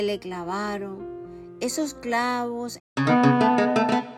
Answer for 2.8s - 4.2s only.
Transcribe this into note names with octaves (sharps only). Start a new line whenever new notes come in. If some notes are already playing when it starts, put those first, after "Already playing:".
C#3
D#3 B3
C#3
A3
G#3
A3
A3
B3